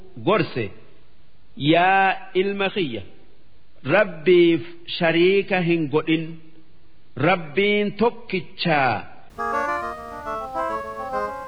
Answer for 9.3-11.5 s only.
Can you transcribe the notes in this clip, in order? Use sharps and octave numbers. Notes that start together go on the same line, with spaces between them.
A#3 G#4
D4 C#5
F4 D5
A#3 D#5
A#3
D4
A3 E5
C4
E4 C5
A3 C#5
A3
C4
G#3 C5
C#4